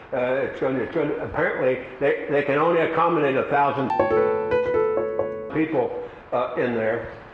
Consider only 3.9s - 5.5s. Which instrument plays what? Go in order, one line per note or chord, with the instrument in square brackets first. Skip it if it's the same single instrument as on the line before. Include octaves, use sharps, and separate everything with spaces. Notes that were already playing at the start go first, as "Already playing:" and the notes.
Already playing: [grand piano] G5 A5
C#5
A4
B4
B4
B4
A4
C#5
C#5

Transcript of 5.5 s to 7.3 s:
people uh, in there.